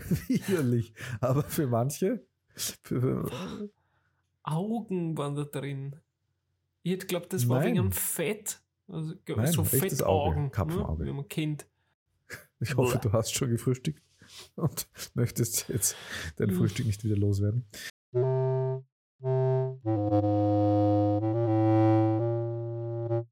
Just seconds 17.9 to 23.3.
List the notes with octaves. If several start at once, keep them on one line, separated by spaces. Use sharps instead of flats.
B2
C3
C3
A2
G#2
G#2
G#2
A2
A#2
A2
A#2
A#2